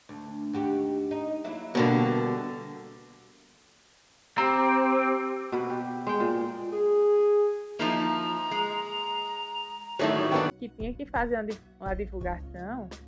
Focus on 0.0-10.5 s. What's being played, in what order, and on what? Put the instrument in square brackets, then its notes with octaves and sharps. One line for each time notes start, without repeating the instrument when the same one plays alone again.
[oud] D2
D#2 F#4 G4
D#4
F#3 A#3 E4
[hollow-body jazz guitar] B2 D3 A#3 [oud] G3 D4
[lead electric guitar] C4 [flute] G4 [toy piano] A#5
[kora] B2 B4
G4
G#3 G5
A#2
[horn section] G#4
[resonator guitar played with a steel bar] F3 D#4 E4 [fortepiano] A#3 [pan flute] A#5
[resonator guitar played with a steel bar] G#3
[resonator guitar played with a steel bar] A2 D#3 G3 [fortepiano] F#3 A3 E4 [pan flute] F#4
[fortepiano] D#3 B3 D4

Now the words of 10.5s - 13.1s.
que tinha que fazer uma divulgação,